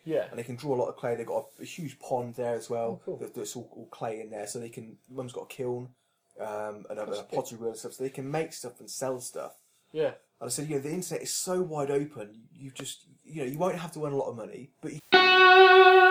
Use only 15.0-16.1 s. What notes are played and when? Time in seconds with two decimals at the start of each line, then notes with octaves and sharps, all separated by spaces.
15.14 F#4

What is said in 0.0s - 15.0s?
Yeah. And they can draw a lot of clay. They've got a, a huge pond there as well. Oh, cool. That's all, all clay in there, so they can. Mum's got a kiln um, and a, a pottery wheel and stuff, so they can make stuff and sell stuff. Yeah, I said, you know, the internet is so wide open. You just, you know, you won't have to earn a lot of money, but you